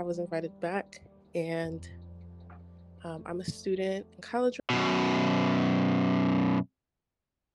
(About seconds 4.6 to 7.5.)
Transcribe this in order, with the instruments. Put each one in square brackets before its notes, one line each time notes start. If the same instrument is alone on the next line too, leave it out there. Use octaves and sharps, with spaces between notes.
[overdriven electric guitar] F#2 B2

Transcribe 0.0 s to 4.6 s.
was invited back, and um, I'm a student in college